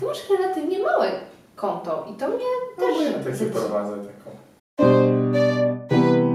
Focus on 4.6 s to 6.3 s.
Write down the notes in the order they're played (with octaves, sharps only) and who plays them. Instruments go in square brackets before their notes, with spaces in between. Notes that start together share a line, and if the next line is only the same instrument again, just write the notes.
[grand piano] B2 G3 D4 [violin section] C5
[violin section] D5
[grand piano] C3 E3 G3 B3 [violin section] B4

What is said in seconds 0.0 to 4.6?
Ty masz relatywnie małe konto i to mnie też... No, ja tak się prowadzę taką.